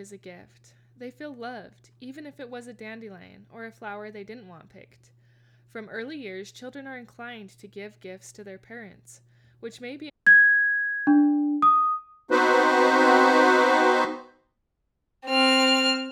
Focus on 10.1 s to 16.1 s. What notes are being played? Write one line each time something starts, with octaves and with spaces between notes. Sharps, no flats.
G#6
D4
D#6
B3 C4 D#4 F#4 B4 C5
C4 F6